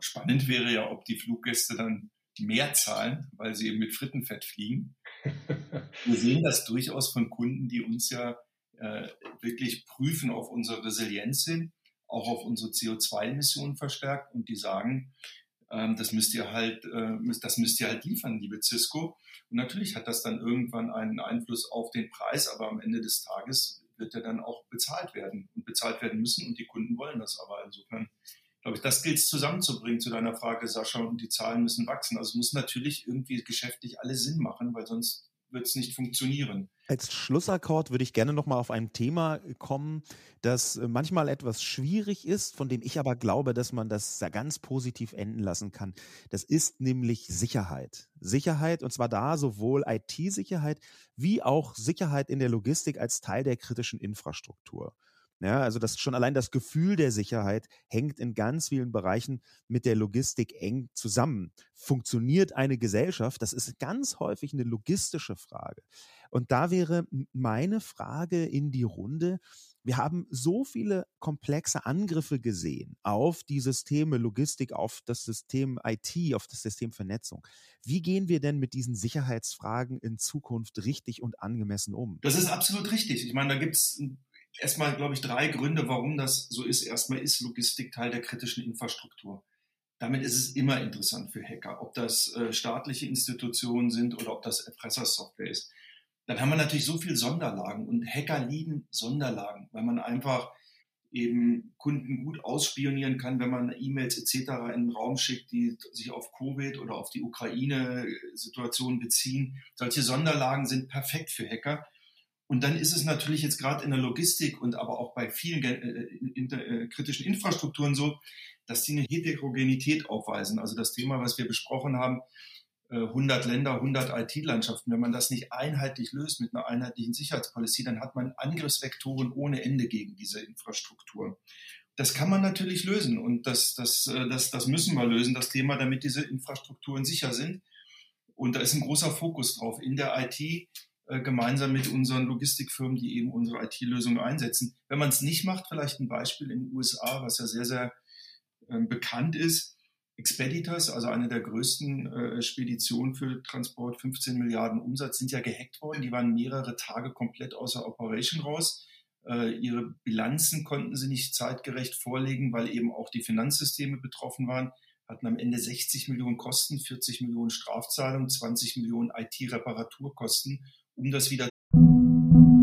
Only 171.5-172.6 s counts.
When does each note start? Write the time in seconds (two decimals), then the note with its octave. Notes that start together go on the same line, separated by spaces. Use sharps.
171.73 E3 B3
172.31 E3 B3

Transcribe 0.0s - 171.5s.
Spannend wäre ja, ob die Fluggäste dann mehr zahlen, weil sie eben mit Frittenfett fliegen. Wir sehen das durchaus von Kunden, die uns ja äh, wirklich prüfen auf unsere Resilienz hin, auch auf unsere CO2-Emissionen verstärkt und die sagen, ähm, das müsst ihr halt, äh, das müsst ihr halt liefern, liebe Cisco. Und natürlich hat das dann irgendwann einen Einfluss auf den Preis, aber am Ende des Tages wird er dann auch bezahlt werden und bezahlt werden müssen und die Kunden wollen das aber. Insofern glaube ich, das gilt es zusammenzubringen zu deiner Frage, Sascha, und die Zahlen müssen wachsen. Also es muss natürlich irgendwie geschäftlich alles Sinn machen, weil sonst wird es nicht funktionieren. Als Schlussakkord würde ich gerne nochmal auf ein Thema kommen, das manchmal etwas schwierig ist, von dem ich aber glaube, dass man das ganz positiv enden lassen kann. Das ist nämlich Sicherheit. Sicherheit, und zwar da sowohl IT-Sicherheit wie auch Sicherheit in der Logistik als Teil der kritischen Infrastruktur. Ja, also das schon allein das Gefühl der Sicherheit hängt in ganz vielen Bereichen mit der Logistik eng zusammen. Funktioniert eine Gesellschaft? Das ist ganz häufig eine logistische Frage. Und da wäre meine Frage in die Runde. Wir haben so viele komplexe Angriffe gesehen auf die Systeme Logistik, auf das System IT, auf das System Vernetzung. Wie gehen wir denn mit diesen Sicherheitsfragen in Zukunft richtig und angemessen um? Das ist absolut richtig. Ich meine, da gibt's erstmal, glaube ich, drei Gründe, warum das so ist. Erstmal ist Logistik Teil der kritischen Infrastruktur. Damit ist es immer interessant für Hacker, ob das äh, staatliche Institutionen sind oder ob das Erpressersoftware ist. Dann haben wir natürlich so viel Sonderlagen und Hacker lieben Sonderlagen, weil man einfach eben Kunden gut ausspionieren kann, wenn man E-Mails etc. in den Raum schickt, die sich auf Covid oder auf die Ukraine-Situation beziehen. Solche Sonderlagen sind perfekt für Hacker. Und dann ist es natürlich jetzt gerade in der Logistik und aber auch bei vielen äh, äh, kritischen Infrastrukturen so, dass die eine Heterogenität aufweisen. Also das Thema, was wir besprochen haben, 100 äh, Länder, 100 IT-Landschaften. Wenn man das nicht einheitlich löst mit einer einheitlichen Sicherheitspolicy, dann hat man Angriffsvektoren ohne Ende gegen diese Infrastrukturen. Das kann man natürlich lösen und das, das, äh, das, das müssen wir lösen, das Thema, damit diese Infrastrukturen sicher sind. Und da ist ein großer Fokus drauf in der IT, äh, gemeinsam mit unseren Logistikfirmen, die eben unsere IT-Lösungen einsetzen. Wenn man es nicht macht, vielleicht ein Beispiel in den USA, was ja sehr, sehr äh, bekannt ist, Expeditors, also eine der größten äh, Speditionen für Transport, 15 Milliarden Umsatz, sind ja gehackt worden. Die waren mehrere Tage komplett außer Operation raus. Äh, ihre Bilanzen konnten sie nicht zeitgerecht vorlegen, weil eben auch die Finanzsysteme betroffen waren. Hatten am Ende 60 Millionen Kosten, 40 Millionen Strafzahlungen, 20 Millionen IT-Reparaturkosten, um das wieder